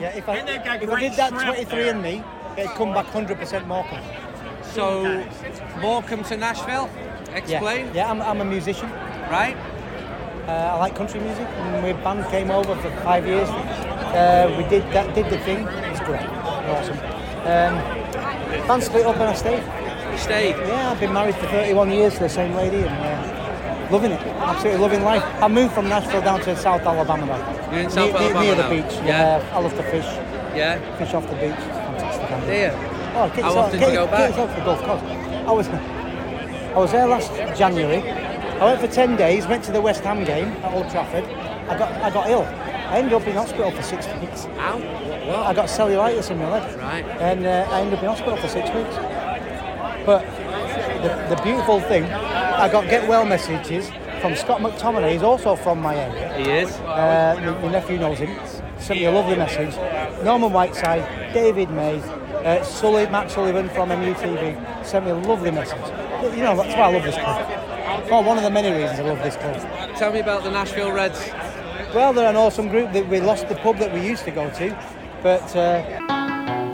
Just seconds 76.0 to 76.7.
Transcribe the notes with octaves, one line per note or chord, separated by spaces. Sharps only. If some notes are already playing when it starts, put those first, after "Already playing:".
Already playing: E4
C#4
E4
B2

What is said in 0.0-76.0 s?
Yeah, if I, And they've got if I did that 23 there. in me, it'd come back 100% Morecambe. So, Morecambe to Nashville. Explain. Yeah, yeah I'm, I'm a musician. Right. Uh, I like country music. And my band came over for five years. Uh, we did that, did the thing. It's great. Awesome. Um, band split up and I stayed. Stayed? Yeah, I've been married for 31 years to the same lady and uh, loving it. Absolutely loving life. I moved from Nashville down to South Alabama now. You're in South near, Alabama Near the beach. Yeah. Yeah. I love to fish. Yeah. Fish off the beach. It's fantastic. I Oh, How yourself- often get, you go get back? yourself to the Gulf Coast. I was, I was there last January. I went for ten days. Went to the West Ham game at Old Trafford. I got, I got ill. I ended up in hospital for six weeks. Ow. I got cellulitis in my leg. Right. And uh, I ended up in hospital for six weeks. But the, the beautiful thing, I got get well messages from Scott McTominay. He's also from my area. He is. Uh, my nephew knows him. Sent me a lovely message. Norman Whiteside, David Mays, uh, Sully, Matt Sullivan from MUTV sent me a lovely message. You know, that's why I love this club. Oh, one of the many reasons I love this club. Tell me about the Nashville Reds. Well, they're an awesome group. That we lost the pub that we used to go to, but uh,